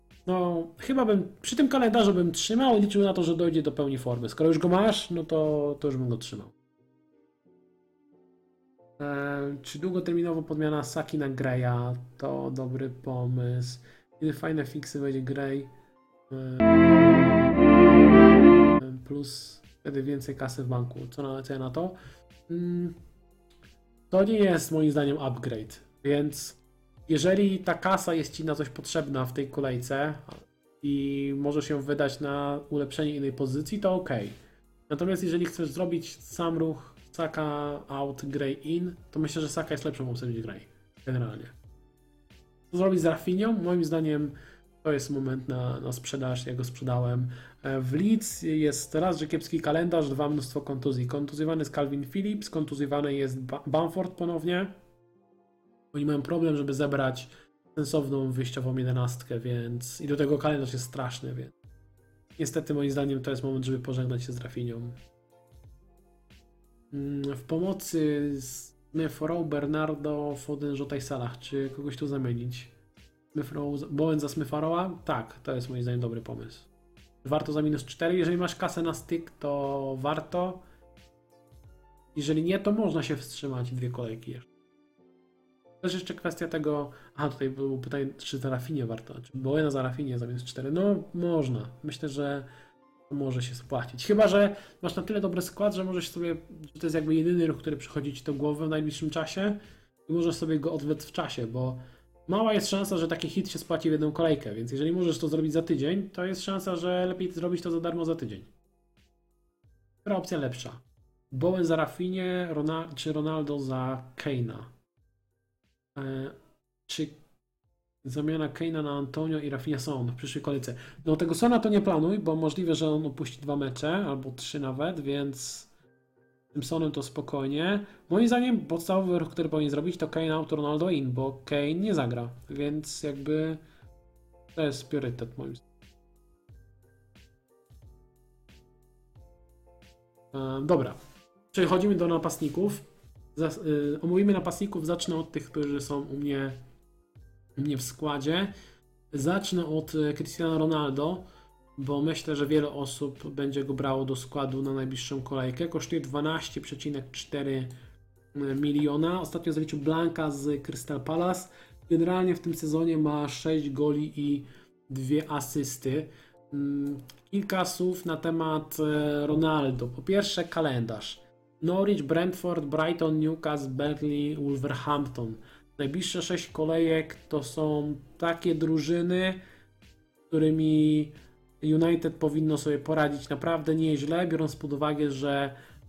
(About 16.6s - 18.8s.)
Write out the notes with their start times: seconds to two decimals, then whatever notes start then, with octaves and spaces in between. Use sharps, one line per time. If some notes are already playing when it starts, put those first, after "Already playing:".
Already playing: F2 C3 F3 A3 C4 E4
17.56 D2 D3 F3 A3 C4 D4 F4
18.12 E4 G4
18.42 D4 F4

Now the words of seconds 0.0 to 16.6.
no, chyba bym przy tym kalendarzu bym trzymał i liczył na to, że dojdzie do pełni formy. Skoro już go masz, no to, to już bym go trzymał. E, czy długoterminowo podmiana Saki na Greya to dobry pomysł. Kiedy fajne fiksy będzie Grey e,